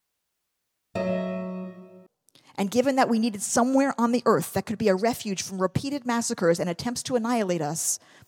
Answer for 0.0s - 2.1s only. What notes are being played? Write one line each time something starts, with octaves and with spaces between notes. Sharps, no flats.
F#3 D#5 E5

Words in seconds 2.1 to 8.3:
And given that we needed somewhere on the earth that could be a refuge from repeated massacres and attempts to annihilate us,